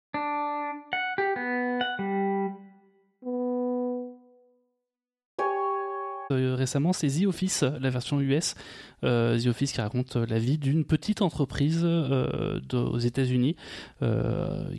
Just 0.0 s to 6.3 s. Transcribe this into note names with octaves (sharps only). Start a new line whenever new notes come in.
D4
F#5
G4
B3
F#5
G3
B3
G4 C#5 G#5